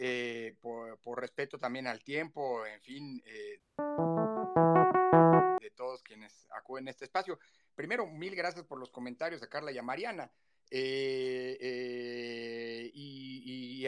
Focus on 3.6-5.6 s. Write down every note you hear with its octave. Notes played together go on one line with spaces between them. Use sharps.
D4
E3
A3
F#4
E3
F#4
F#4
E3
F#4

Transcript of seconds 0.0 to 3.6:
eh, por, respeto también al tiempo, en fin, eh,